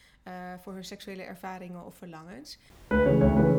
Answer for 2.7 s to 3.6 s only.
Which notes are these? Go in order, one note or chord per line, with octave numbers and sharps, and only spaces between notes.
D2 B4
C#3 E3 C#5
D2 C#5
C#3 E3 B4